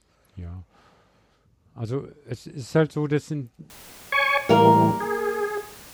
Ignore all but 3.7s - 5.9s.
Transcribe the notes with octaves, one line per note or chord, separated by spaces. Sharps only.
C#5 G#5 C#6
A2 E3 G3 A#3 A#4
G#4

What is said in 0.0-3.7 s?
Ja. Also es ist halt so, dass in,